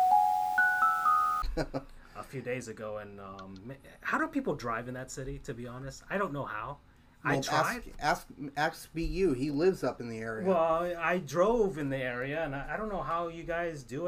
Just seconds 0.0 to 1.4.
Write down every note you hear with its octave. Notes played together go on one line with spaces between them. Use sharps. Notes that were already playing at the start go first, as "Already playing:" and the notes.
Already playing: F#5
G#5
F#6
E6
D#6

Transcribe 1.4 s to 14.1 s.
a few days ago and um, how do people drive in that city to be honest i don't know how I Well, tried. Ask, ask ask BU. He lives up in the area. Well, I drove in the area, and I, I don't know how you guys do